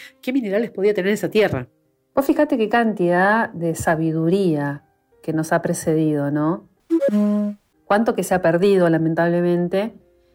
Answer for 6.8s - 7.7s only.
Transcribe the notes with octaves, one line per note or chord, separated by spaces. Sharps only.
E4
C#5
G#3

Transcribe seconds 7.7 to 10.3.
Cuánto que se ha perdido, lamentablemente,